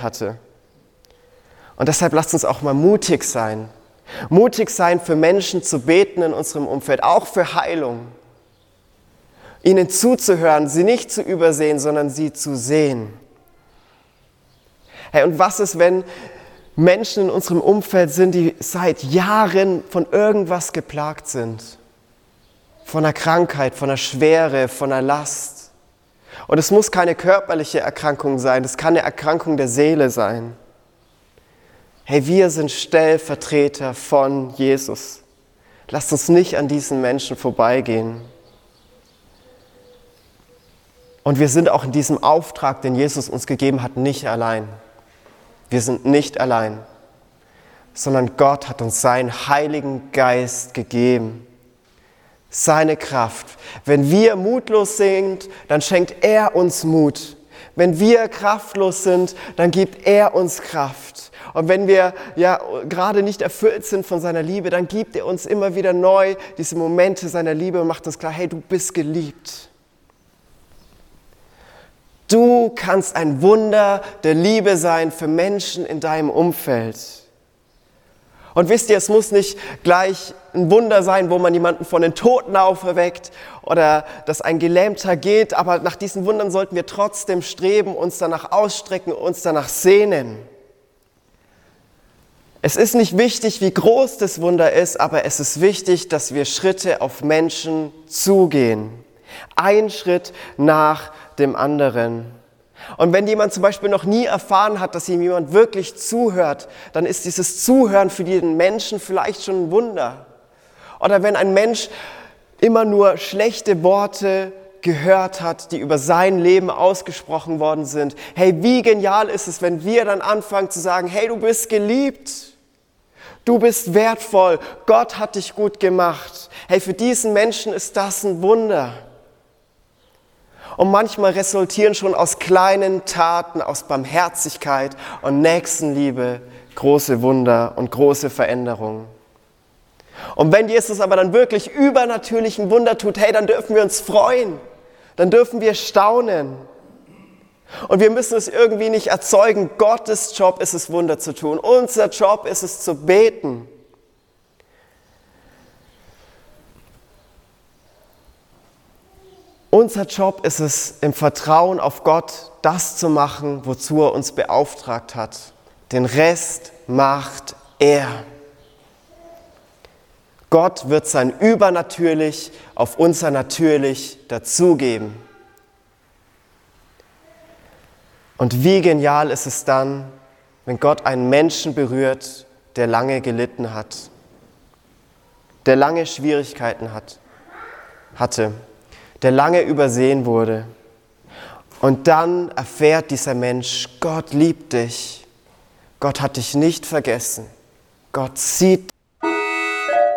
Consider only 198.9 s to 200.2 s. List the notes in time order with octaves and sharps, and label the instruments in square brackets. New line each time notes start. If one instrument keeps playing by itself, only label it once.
[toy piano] E4 G#4 [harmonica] E5 F#5 D#6
[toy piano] D5 F5